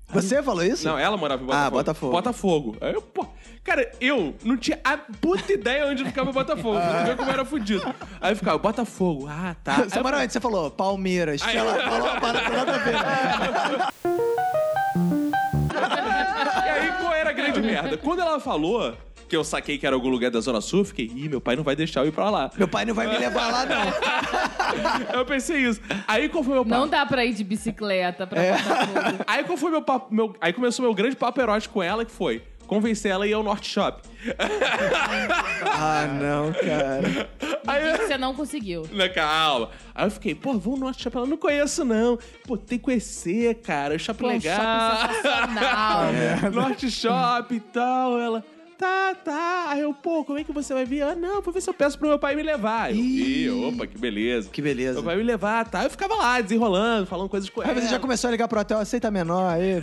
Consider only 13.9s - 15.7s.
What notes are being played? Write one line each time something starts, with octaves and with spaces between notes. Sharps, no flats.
F4
A#4
F#5
D#5
G5
F3
D4
G5
D2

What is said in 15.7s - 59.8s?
E aí, qual era a grande merda? Quando ela falou que eu saquei que era algum lugar da Zona Sul, eu fiquei, ih, meu pai não vai deixar eu ir pra lá. Meu pai não vai me levar lá, não. Eu pensei isso. Aí qual foi meu papo? Não dá pra ir de bicicleta pra É. Aí qual foi meu papo? Meu... Aí começou meu grande papo erótico com ela, que foi convencer ela a ir ao Norte Shop. Ah, não, cara. Aí. Você não conseguiu. Na calma. Aí eu fiquei, pô, vamos no Norte Shop. Ela não conheço, não. Pô, tem que conhecer, cara. Shopping Pô, um legal. shopping sensacional. Norte Shop e tal. Ela, tá, tá. Aí eu, pô, como é que você vai vir? Ah, não, vou ver se eu peço pro meu pai me levar. Eu, Ih. Opa, que beleza. Que beleza. Meu pai me levar, tá. Eu ficava lá, desenrolando, falando coisas com ela. Aí você já começou a ligar pro hotel, aceita menor aí.